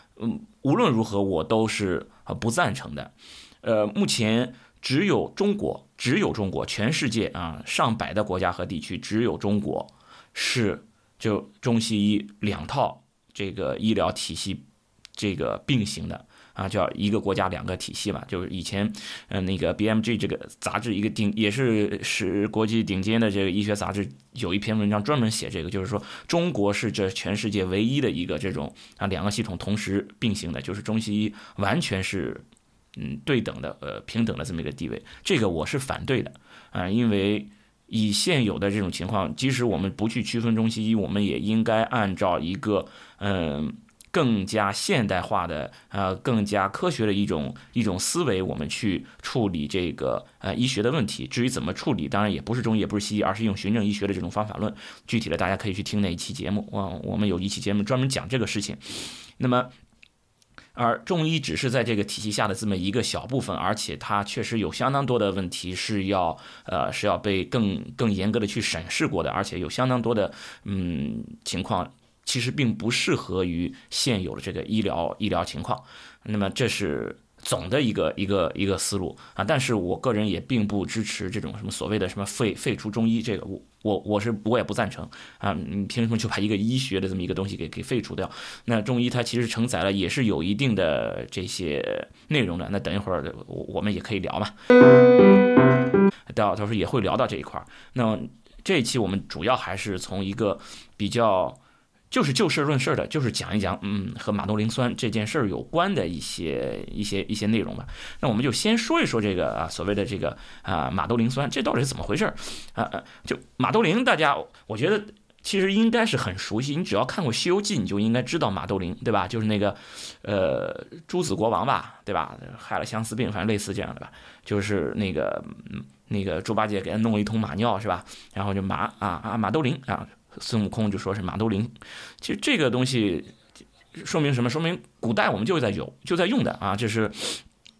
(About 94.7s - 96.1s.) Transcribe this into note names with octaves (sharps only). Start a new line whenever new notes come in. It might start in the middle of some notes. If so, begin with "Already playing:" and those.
Already playing: B3
C3
G3
C3
G3